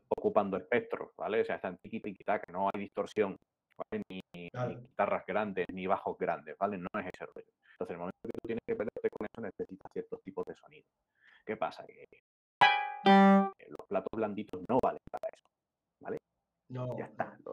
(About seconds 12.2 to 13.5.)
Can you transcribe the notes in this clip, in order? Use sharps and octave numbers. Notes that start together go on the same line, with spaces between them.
G5 G#5 B5
G3 G4